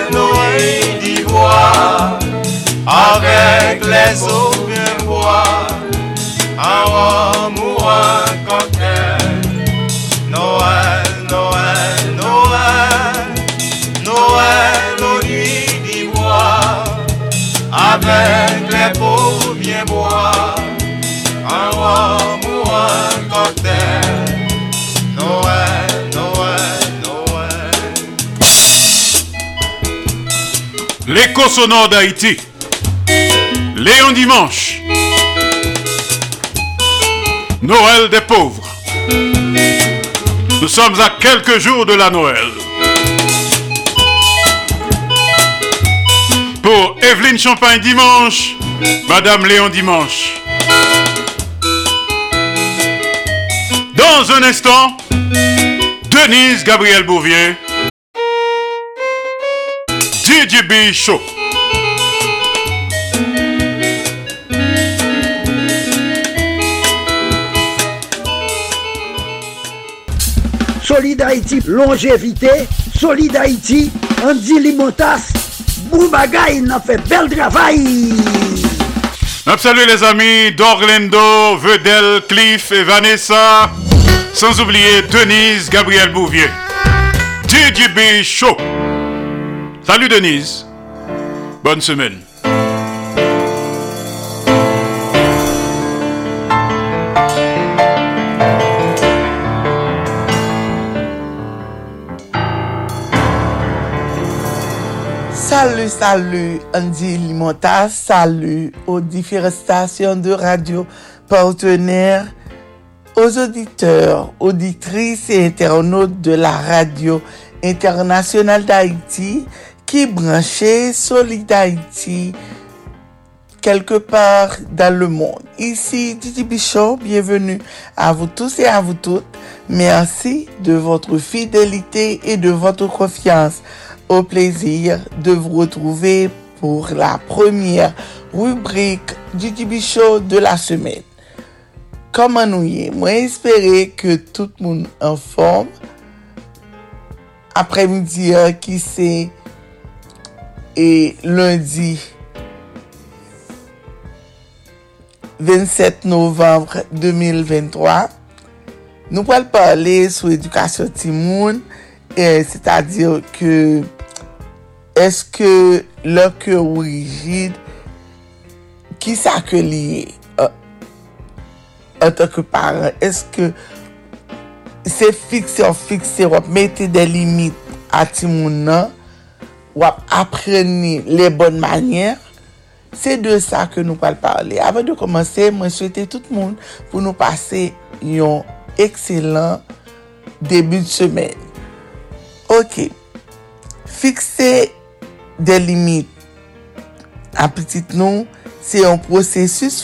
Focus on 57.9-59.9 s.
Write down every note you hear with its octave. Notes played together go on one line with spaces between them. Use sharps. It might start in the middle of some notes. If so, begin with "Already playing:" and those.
A#4
C5
C#5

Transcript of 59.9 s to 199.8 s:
DJB Show. Solid Haïti, longévité. Solid Haïti, Andy Limotas. Boubagaï, n'a fait bel travail. Salut les amis d'Orlando, Vedel, Cliff et Vanessa. Sans oublier Denise Gabriel Bouvier. DJB Show. Salut Denise. Bonne semaine. Salut, salut Andy Limota, salut aux différentes stations de radio partenaires, aux auditeurs, auditrices et internautes de la radio internationale d'Haïti qui branchait Solid Haïti quelque part dans le monde. Ici Didi Bichot, bienvenue à vous tous et à vous toutes. Merci de votre fidélité et de votre confiance au plaisir de vous retrouver pour la première rubrique du TV Show de la semaine. Comment nous y est? Moi, espérer que tout le monde en forme. Après-midi, qui c'est et lundi 27 novembre 2023. Nou pral pale sou edukasyon timoun, c'est a dire ke eske lò ke ou rigid, ki sa ke liye an uh, tanke paran? Eske se fikse ou fikse wap mette de limit ati moun nan, wap apreni le bon manyer, se de sa ke nou pal parle. Avan de komanse, mwen souwete tout moun pou nou pase yon ekselant debi de semen. Ok, fikse de limit. A petit nou, se yon prosesus